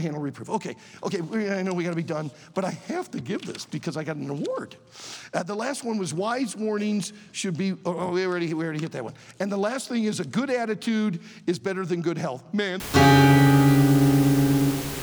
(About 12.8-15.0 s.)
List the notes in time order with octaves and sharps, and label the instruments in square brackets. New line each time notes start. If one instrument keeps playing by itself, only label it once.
[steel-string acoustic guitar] D2 C#3 D4 G4 G#5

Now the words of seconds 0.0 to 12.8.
handle reproof. Okay, okay, I know we got to be done, but I have to give this because I got an award. Uh, the last one was wise warnings should be. Oh, oh, we already we already hit that one. And the last thing is a good attitude is better than good health. Man,